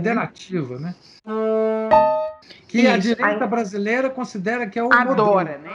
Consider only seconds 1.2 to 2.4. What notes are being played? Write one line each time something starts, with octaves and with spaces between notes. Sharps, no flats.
A3
D#5 A5